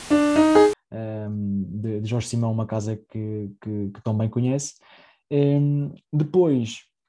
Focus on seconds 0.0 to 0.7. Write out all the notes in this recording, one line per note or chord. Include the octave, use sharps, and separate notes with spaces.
D4
D#4
G#4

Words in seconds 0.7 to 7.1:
um, de, de, Jorge Simão, uma casa que, que, que tão bem conhece. Um, depois,